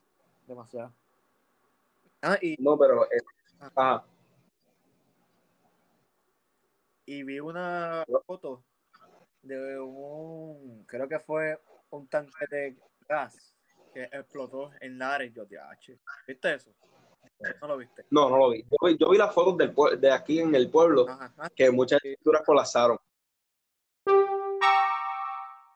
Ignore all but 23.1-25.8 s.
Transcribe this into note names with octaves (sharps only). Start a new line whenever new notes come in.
G4
G5 A#5 C#6 D6 E6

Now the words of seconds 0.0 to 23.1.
demasiado. Ah, y, No, pero, eh, ajá. Y vi una foto de un, creo que fue un tanque de gas que explotó en Lares, yo te ¿Viste eso? ¿No lo viste? No, no lo vi. Yo vi, yo vi las fotos del de aquí en el pueblo, Ajá, ajá, que muchas estructuras colapsaron.